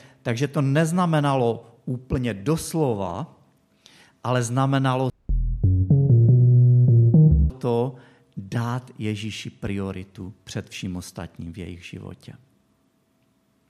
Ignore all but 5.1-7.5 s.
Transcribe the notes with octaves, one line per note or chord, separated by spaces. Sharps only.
E1
F#2
C#3
A#2
B2
A#2
D#3
C#2